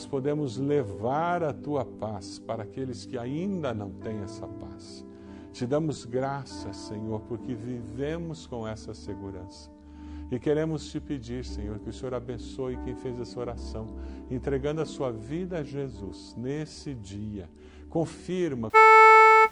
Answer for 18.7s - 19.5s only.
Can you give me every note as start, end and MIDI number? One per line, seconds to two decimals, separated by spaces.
18.74 19.44 69